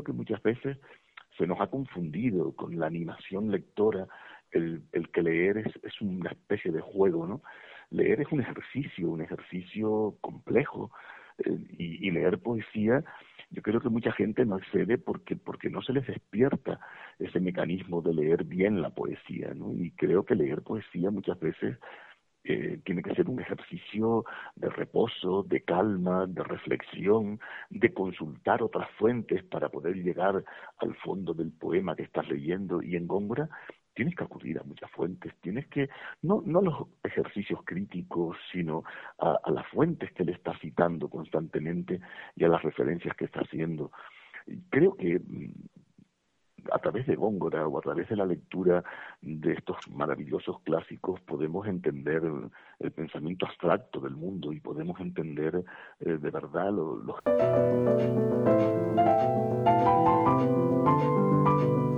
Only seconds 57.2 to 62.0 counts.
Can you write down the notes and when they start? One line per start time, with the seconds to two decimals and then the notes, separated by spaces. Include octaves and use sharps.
57.26 B3 D5
57.39 B2 E5
57.53 B3 D5
57.72 B2
57.86 A3 D5
58.02 B2
58.16 A3
58.31 B2
58.46 A2 C5 E5
58.61 A3
58.76 F3
58.91 A2
58.97 F5
59.06 A3 E5 G5
59.21 B2
59.36 A3
59.51 B2
59.66 A2 F5 A5
59.82 B3 G5 B5
59.96 E3
60.06 A5 C6
60.11 A2
60.26 C3 B5 D6
60.41 B3
60.56 F3
60.71 C3
60.86 D3 A5 C6
61.01 B3
61.16 G3
61.31 D3
61.46 B3 B5 D6
61.61 B2
61.76 B3